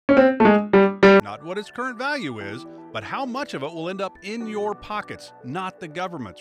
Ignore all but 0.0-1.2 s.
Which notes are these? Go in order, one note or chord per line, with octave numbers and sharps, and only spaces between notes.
C#4
C4
A3
G#3
G3
G3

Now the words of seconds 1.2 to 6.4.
Not what its current value is, but how much of it will end up in your pockets, not the government's.